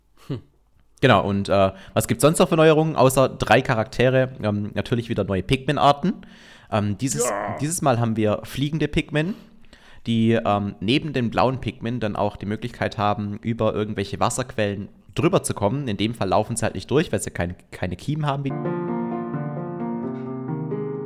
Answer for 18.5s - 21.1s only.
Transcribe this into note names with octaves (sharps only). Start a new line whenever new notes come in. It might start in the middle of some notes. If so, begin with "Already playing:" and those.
Already playing: D3 F3 A#3 F4
F3
A#3
F4
D3
F3
A#3
C3
C3
D#3
G#3